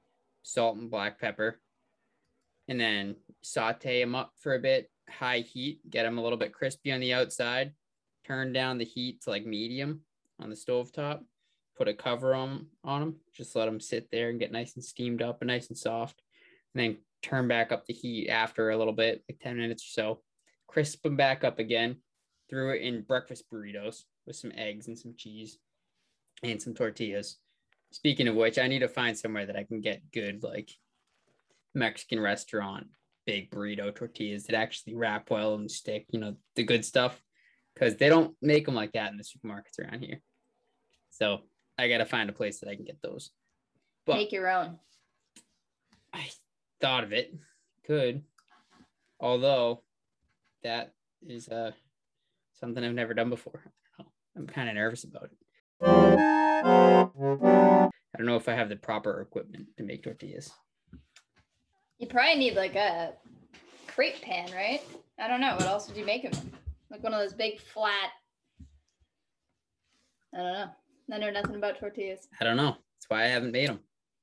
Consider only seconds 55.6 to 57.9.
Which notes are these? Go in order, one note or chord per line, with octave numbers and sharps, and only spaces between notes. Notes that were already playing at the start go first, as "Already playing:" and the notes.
E2 F3 G3 C5 D5
D#4 G#5 A5
F#3 G#3 B3 C5 F5
C#3
F#3 G3 B3 D4